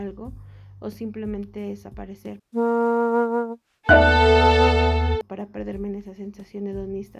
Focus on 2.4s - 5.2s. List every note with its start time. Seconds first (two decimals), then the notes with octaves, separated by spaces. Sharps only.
2.54 A#3
3.89 D#2 B3 A4 D5 E5 F#6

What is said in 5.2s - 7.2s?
para perderme en esa sensación hedonista